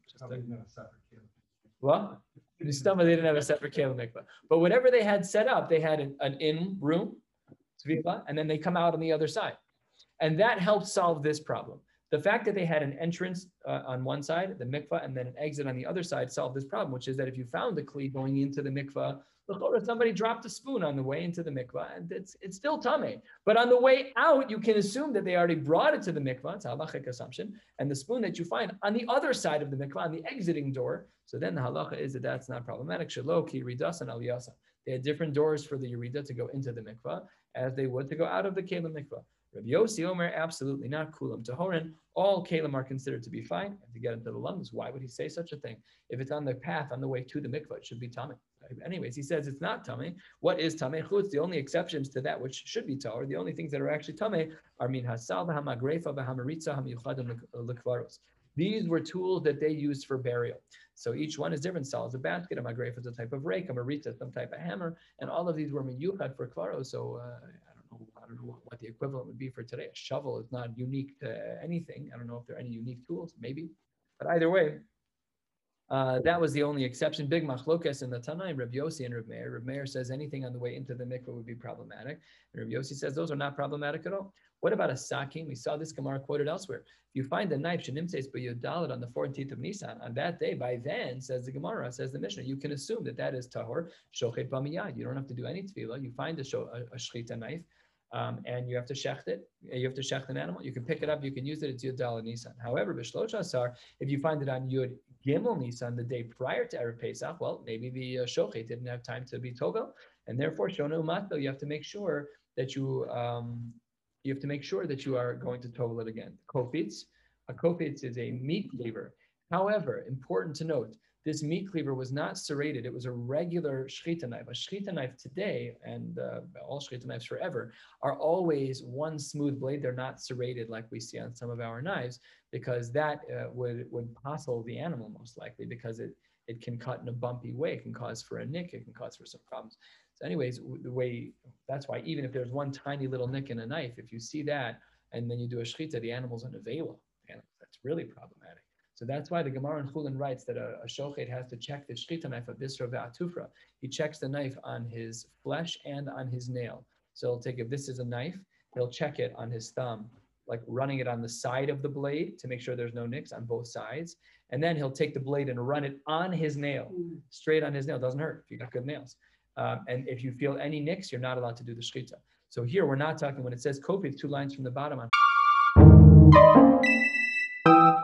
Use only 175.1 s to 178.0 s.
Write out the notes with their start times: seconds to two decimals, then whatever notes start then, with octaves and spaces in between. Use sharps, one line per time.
175.13 C#6 D6 F6
175.76 E2 G#2 D3 D#3
176.32 D5 D#5 B5 C6
176.55 A#3 C4 C#4
176.83 B6 E7
177.66 E3 G5 D#6 E6